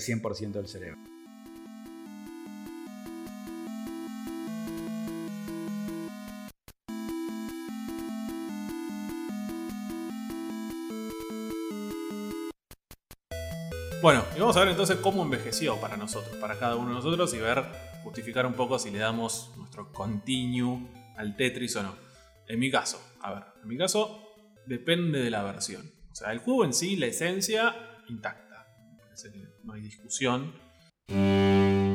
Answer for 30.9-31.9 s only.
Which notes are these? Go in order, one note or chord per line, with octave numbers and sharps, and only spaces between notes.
G2 G3